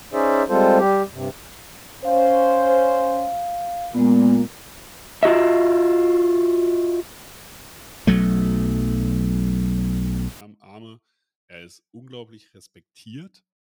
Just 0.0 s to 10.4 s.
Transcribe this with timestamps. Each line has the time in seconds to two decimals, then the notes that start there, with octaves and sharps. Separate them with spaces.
0.13 C#4 D#4 G#4 C5 D5 E5
0.49 G3 G#3 C4 F4 A4 C5
0.79 G3 G4
1.14 G2 C3
2.05 C#4 C5 F5
3.94 A#2 G#3 B3
5.23 F4 F#4 D#5 E5
8.07 B1 F#3 A3